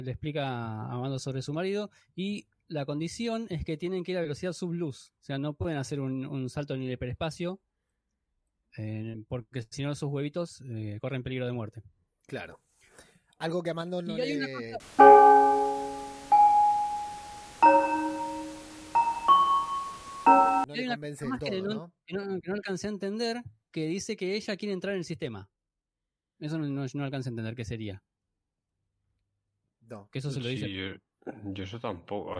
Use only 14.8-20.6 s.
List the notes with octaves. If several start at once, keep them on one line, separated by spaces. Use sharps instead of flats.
C#4 G#4 C#5 G#5
G#5
D#4 C#5 A#5
A#5
C#6
C#4 A#4 C#5 A#5